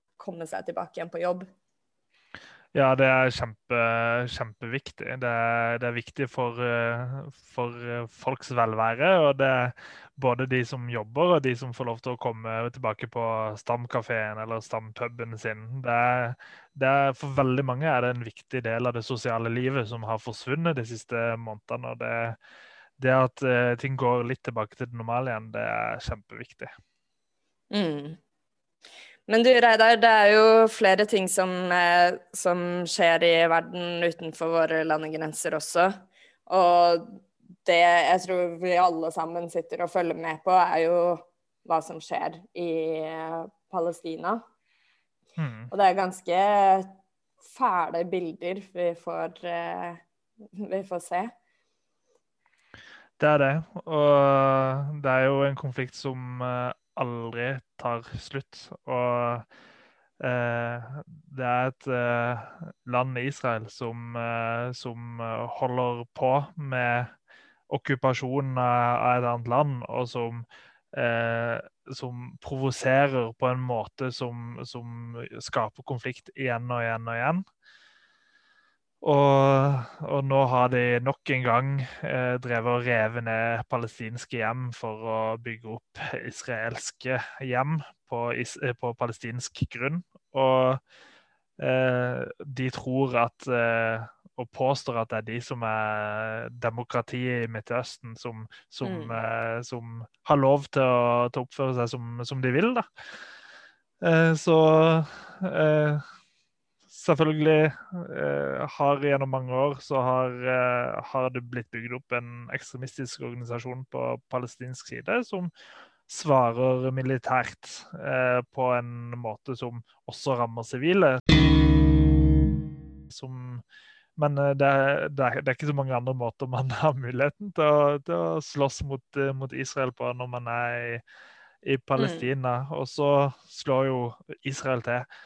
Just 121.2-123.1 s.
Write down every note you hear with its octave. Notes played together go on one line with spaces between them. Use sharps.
C#2 D#3